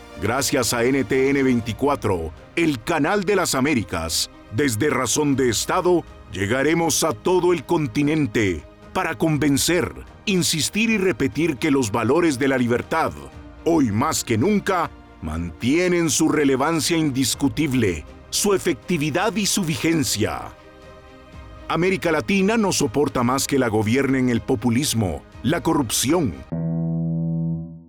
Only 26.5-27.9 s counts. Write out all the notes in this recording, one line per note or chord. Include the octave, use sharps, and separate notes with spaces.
E2